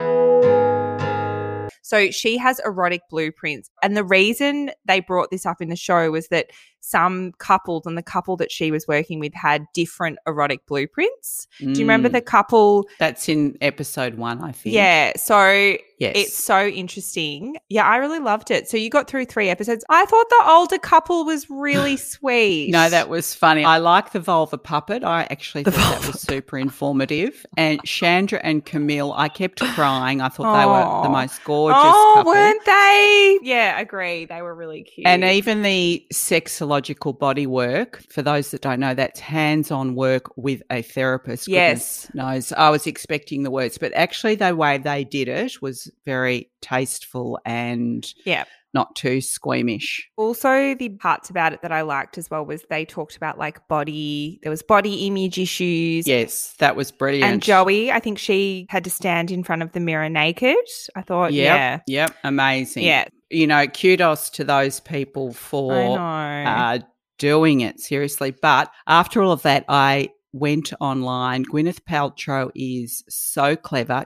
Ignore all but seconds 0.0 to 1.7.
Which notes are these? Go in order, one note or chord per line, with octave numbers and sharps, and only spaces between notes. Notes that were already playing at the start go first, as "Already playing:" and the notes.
Already playing: E3 B3 E4 G#4
G#2 D#3 G#3
G#2 D#3 G#3